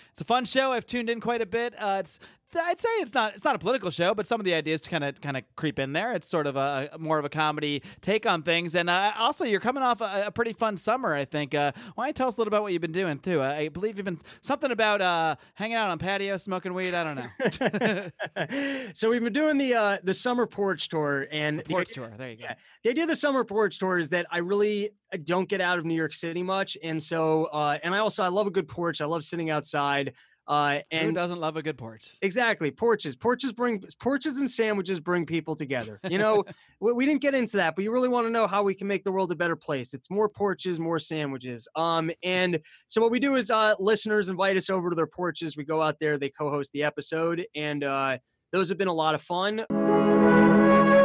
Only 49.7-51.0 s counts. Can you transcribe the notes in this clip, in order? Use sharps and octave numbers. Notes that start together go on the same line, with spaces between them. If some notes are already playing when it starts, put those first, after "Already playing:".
Already playing: E3 G#3 C#4
G#4
B4
C#5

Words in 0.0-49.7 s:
It's a fun show. I've tuned in quite a bit. Uh, it's I'd say it's not it's not a political show, but some of the ideas kind of kind of creep in there. It's sort of a, more of a comedy take on things, and uh, also you're coming off a, a, pretty fun summer. I think. Uh, why don't you tell us a little about what you've been doing too? I believe you've been something about uh, hanging out on patio, smoking weed. I don't know. so we've been doing the uh, the summer porch tour, and the porch the, tour. There you go. Yeah, the idea of the summer porch tour is that I really don't get out of New York City much, and so uh, and I also I love a good porch. I love sitting outside. Uh, and Who doesn't love a good porch? Exactly, porches. Porches bring porches and sandwiches bring people together. You know, we, we, didn't get into that, but you really want to know how we can make the world a better place. It's more porches, more sandwiches. Um, and so what we do is uh, listeners invite us over to their porches. We go out there, they co-host the episode, and uh, those have been a lot of fun.